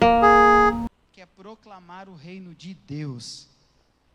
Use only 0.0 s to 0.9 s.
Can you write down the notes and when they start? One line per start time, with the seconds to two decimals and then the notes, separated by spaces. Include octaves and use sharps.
0.02 A#3
0.22 G#4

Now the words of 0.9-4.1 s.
que é proclamar o reino de Deus.